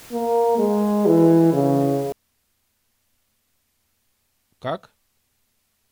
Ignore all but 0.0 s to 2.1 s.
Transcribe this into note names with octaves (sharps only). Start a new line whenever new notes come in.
A#3
G#3
E3
C#3